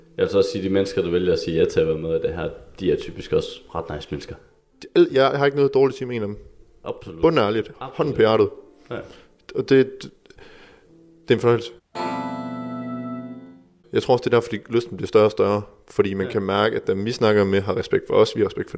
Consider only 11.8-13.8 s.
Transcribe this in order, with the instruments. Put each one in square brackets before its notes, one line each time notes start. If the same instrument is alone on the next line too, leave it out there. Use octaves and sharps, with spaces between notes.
[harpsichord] F2 E4 [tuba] B2 [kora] F3 G3 [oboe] E5